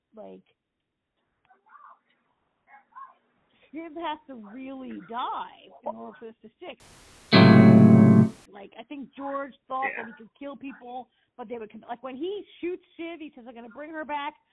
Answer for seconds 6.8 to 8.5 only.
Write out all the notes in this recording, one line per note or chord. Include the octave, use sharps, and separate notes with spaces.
C#2 A2 C3 F#3 A3